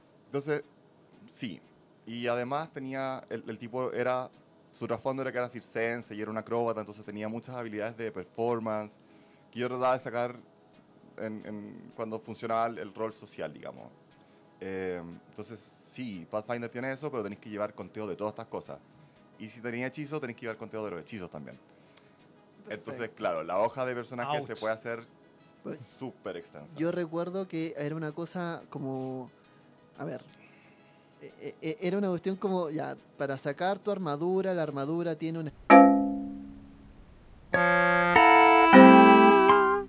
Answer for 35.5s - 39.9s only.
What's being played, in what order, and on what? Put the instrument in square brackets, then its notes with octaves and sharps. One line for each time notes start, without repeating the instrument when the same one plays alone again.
[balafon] G#3 C#4 F4 B4 C5 F5
[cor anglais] F3 [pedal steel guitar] C#5
[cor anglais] E4 [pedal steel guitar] A4 F#5 A#5 [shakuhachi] F5
[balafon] G3 C4 C5 [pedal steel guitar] A3 G5 [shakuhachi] G4
[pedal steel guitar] C6 F6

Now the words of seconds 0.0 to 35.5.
entonces, sí. Y además tenía, el, el tipo era, su trasfondo era que era circense y era un acróbata, entonces tenía muchas habilidades de performance que yo trataba de sacar en, en- cuando funcionaba el, el rol social, digamos. Em, entonces, sí, Pathfinder tiene eso, pero tenéis que llevar conteo de todas estas cosas. Y si tenía hechizo, tenéis que llevar conteo de los hechizos también. Entonces, Perfecto. claro, la hoja de personaje se Ouch. puede hacer Pues, súper extensa. Yo recuerdo que era una cosa como. A ver. e- e- Era una cuestión como, ya, para sacar tu armadura, la armadura tiene una